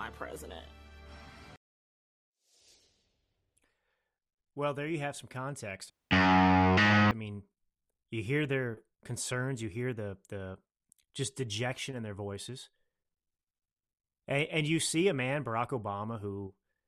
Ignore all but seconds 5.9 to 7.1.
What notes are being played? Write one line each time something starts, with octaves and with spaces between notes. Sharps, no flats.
F#2
G#2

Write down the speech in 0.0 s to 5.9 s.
my president. Well, there you have some context.